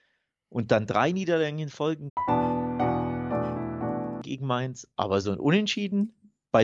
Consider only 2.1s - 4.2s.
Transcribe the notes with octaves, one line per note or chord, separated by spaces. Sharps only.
B5
E2 B2 B3 D4 A5
E2 B2 B3 D4 F#5
E2 B2 A3 D4 D5
E4
E2 B2 A3 D4 F#4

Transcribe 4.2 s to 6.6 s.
gegen Mainz, aber so ein Unentschieden, bei